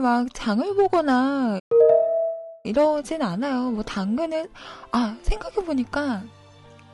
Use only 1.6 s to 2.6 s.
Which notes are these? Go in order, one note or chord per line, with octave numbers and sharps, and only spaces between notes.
A#4
D#5
E5